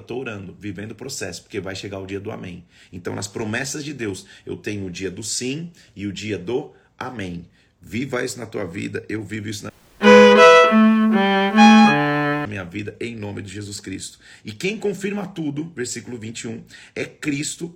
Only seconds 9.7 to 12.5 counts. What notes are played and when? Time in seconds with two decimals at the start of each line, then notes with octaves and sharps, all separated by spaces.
10.02 G#3 B4
10.38 B4 E5
10.67 A3
11.13 G3
11.53 A3 G#5
11.89 D3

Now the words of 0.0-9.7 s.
estou orando, vivendo o processo, porque vai chegar o dia do amém. Então, nas promessas de Deus, eu tenho o dia do sim e o dia do amém. Viva isso na tua vida, eu vivo isso na